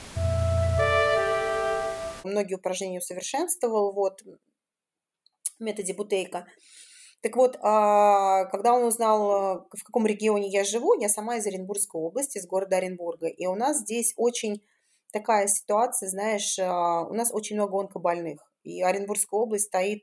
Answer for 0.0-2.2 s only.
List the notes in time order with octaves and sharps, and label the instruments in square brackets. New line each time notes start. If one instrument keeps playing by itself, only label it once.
[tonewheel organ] F2 A#2 [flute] E5
[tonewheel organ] A4 [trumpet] D5
[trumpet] G4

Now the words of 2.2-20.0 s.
многие упражнения усовершенствовал, вот, в методе Бутейка. Так вот, когда он узнал, в каком регионе я живу, я сама из Оренбургской области, из города Оренбурга, и у нас здесь очень такая ситуация, знаешь, а, у нас очень много онкобольных, и Оренбургская область стоит